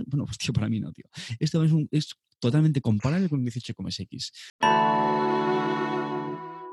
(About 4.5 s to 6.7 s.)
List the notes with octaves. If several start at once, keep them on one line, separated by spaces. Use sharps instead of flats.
D2 E3 F#4 A5 B5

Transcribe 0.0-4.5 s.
Bueno, pues tío, para mí no, tío. Esto es, un, es totalmente comparable con un 18XX.